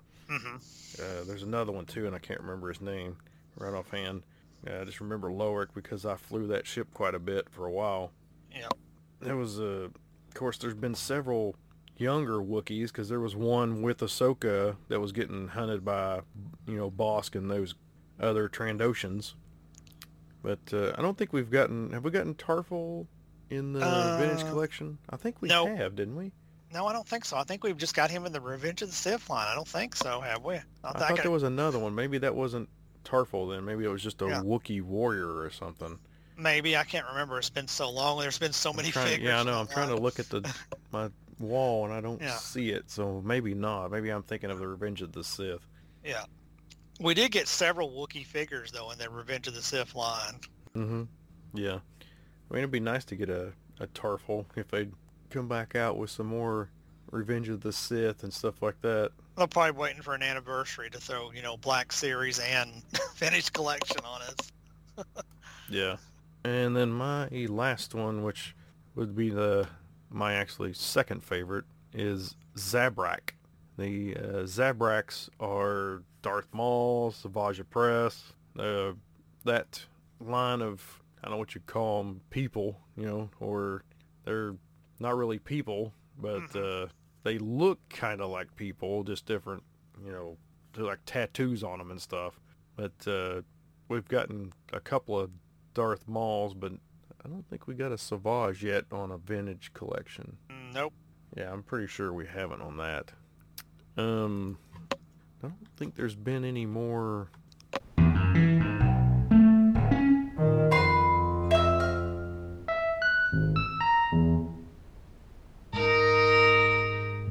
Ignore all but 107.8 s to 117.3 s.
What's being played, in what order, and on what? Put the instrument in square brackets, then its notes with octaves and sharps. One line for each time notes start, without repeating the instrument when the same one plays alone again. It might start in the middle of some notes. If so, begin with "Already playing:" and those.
[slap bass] E2
F#2
E3
G#2
B1
A3
D1
C#4
[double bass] A#2 D#3
[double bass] F2 [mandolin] B4 C6
[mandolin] E5 E6
F6
[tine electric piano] E5
F#6
G#1
E6
A#5
E2
[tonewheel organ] G#2 [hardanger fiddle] D#4 A#4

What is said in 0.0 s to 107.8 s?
hmm Uh, there's another one too, and I can't remember his name right offhand. Uh, I just remember Lowhhrick because I flew that ship quite a bit for a while. Yeah. There was a, of course, there's been several younger Wookiees because there was one with Ahsoka that was getting hunted by, you know, Bossk and those other Trandoshans. But uh, I don't think we've gotten. Have we gotten Tarfful in the Uh, Vintage Collection? I think we no. have, didn't we? No, I don't think so. I think we've just got him in the Revenge of the Sith line. I don't think so, have we? I, I thought there was another one. Maybe that wasn't Tarfful then. Maybe it was just a Yeah. Wookiee warrior or something. maybe I can't remember. It's been so long. There's been so many I'm trying- figures. Yeah, I know. I'm trying to look at the my wall and I don't Yeah. see it. So maybe not. Maybe I'm thinking of the Revenge of the Sith. Yeah. We did get several Wookiee figures though in the Revenge of the Sith line. Mm-hmm. Yeah. I mean, it'd be nice to get a a Tarfful if they'd come back out with some more Revenge of the Sith and stuff like that. They're probably waiting for an anniversary to throw, you know, Black Series and Vintage Collection on us. Yeah. And then my last one, which would be the my actually second favorite, is Zabrak. The uh, Zabraks are Darth Maul, Savage Opress, uh, that line of I don't know what you call them, people, you know, or they're not really people, but uh, they look kind of like people, just different, you know, they're like tattoos on them and stuff. But uh, we've gotten a couple of Darth Mauls, but I don't think we got a Savage yet on a vintage collection. Mm, Nope. Yeah, I'm pretty sure we haven't on that. Um, I don't think there's been any more.